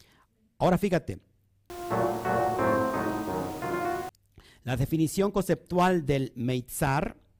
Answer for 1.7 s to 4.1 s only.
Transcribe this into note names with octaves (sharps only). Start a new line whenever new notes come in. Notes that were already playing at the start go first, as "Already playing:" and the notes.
Already playing: F4
A#2 F#3 A3
A#2 F#3 A3 F#4
A2 F#3 A3 C4
A2 F#3 A3 D#4
F#2 D#3 F#3
F#2 D#3 F#3 F4
F4
F#4